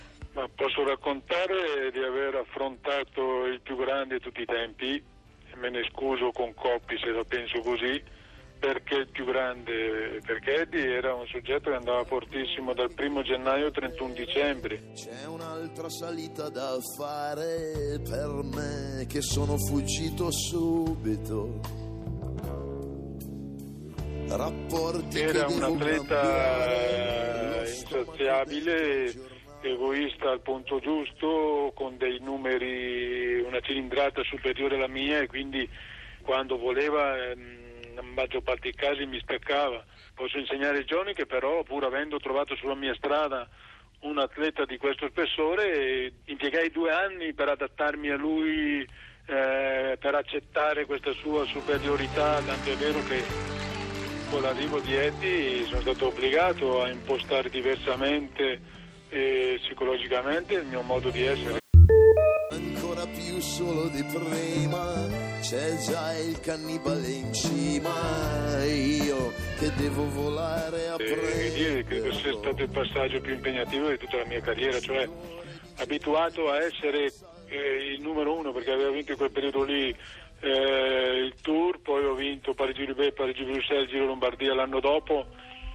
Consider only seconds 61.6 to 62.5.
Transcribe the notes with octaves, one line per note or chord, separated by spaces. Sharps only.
E2
A4
D#5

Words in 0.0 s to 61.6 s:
Ma posso raccontare di aver affrontato il più grande di tutti i tempi, e me ne scuso con Coppi se la penso così, perché il più grande, perché Eddie era un soggetto che andava fortissimo dal primo gennaio al 31 dicembre. C'è un'altra salita da fare per me che sono fuggito subito. Rapporti era un atleta insaziabile egoista al punto giusto, con dei numeri, una cilindrata superiore alla mia e quindi quando voleva, nella maggior parte dei casi, mi staccava. Posso insegnare ai giovani che però, pur avendo trovato sulla mia strada un atleta di questo spessore, impiegai due anni per adattarmi a lui, eh, per accettare questa sua superiorità, tanto è vero che con l'arrivo di Eddie sono stato obbligato a impostare diversamente e psicologicamente il mio modo di essere.